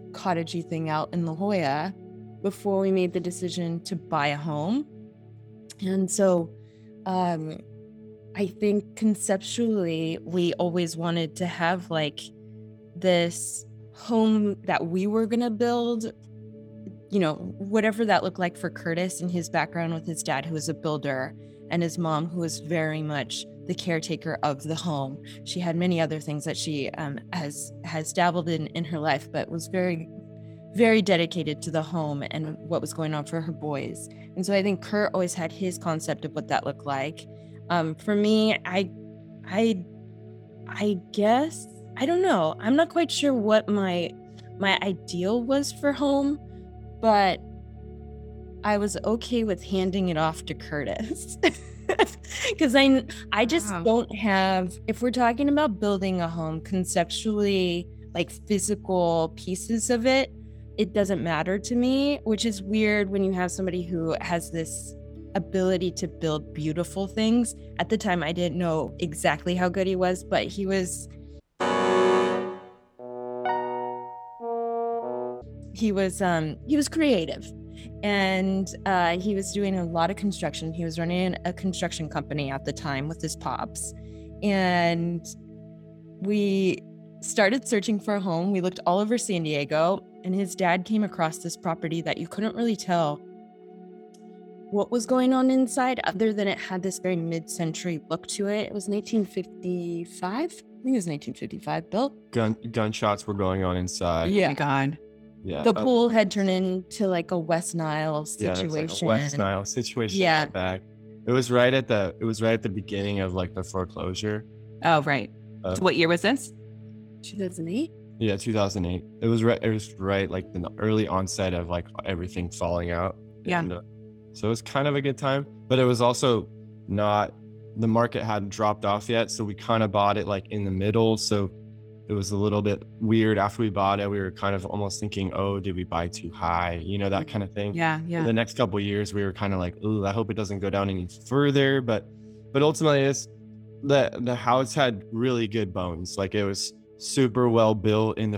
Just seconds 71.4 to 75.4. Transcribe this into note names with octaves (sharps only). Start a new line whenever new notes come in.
F#2 B2 F#3 G3
B2
F#5 A#5
A#3
B2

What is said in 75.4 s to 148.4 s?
he was um he was creative. And uh he was doing a lot of construction. He was running a construction company at the time with his pops. And we started searching for a home. We looked all over san diego and his dad came across this property that you couldn't really tell what was going on inside other than it had this very mid-century look to it it was 1955 i think it was 1955 built Gun gunshots were going on inside. Oh my god. Yeah. the uh, pool had turned into like a west nile situation there's like a West Nile situation. Yeah. Yeah. Back. It was right at the. It was right at the beginning of like the foreclosure. Oh right. Uh, so what year was this? 2008 Yeah, 2008. It was right. It was right like the early onset of like everything falling out. Yeah. And, uh, so it was kind of a good time, but it was also not. The market hadn't dropped off yet, so we kind of bought it like in the middle. So it was a little bit weird after we bought it. We were kind of almost thinking, "Oh, did we buy too high?" You know that kind of thing. Yeah, yeah. the next couple of years we were kind of like oh i hope it doesn't go down any further but but ultimately it's the the house had really good bones like it was super well built in the